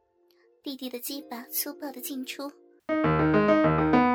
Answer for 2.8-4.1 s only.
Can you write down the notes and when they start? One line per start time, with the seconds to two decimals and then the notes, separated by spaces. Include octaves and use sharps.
2.89 D#4
3.04 D#2
3.19 D#3
3.34 G#3
3.48 D#4
3.64 D#2
3.78 D#3
3.93 B3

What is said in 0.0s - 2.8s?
弟弟的鸡巴粗暴的进出，